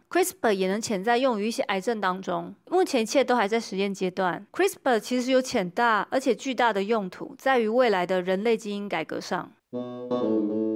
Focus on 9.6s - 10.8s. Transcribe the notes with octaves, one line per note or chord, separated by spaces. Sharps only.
B2
B2
A2
G#2
A2